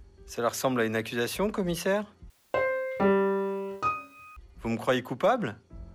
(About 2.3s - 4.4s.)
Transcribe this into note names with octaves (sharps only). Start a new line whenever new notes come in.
C5
G3
D#6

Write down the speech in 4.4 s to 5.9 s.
Vous me croyez coupable?